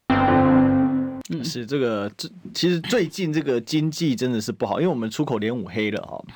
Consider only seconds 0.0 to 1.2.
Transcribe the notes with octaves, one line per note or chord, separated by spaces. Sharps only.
G1 C4
F2 D3
G1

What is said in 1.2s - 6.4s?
嗯，是这个这其实最近这个经济真的是不好，因为我们出口连五黑了哈。